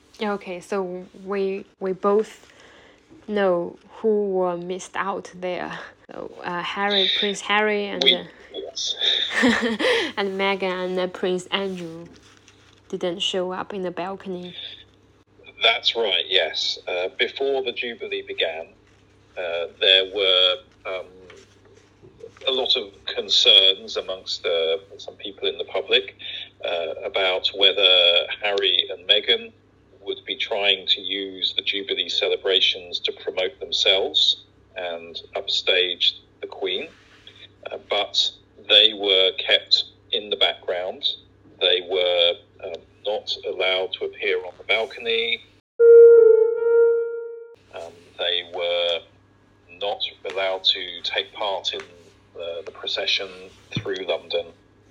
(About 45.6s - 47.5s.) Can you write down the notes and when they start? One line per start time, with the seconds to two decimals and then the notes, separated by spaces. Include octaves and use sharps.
45.79 A#4
46.09 A#4
46.17 A4
46.56 A#4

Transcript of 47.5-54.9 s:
Um, they were not allowed to take part in the, the procession through London.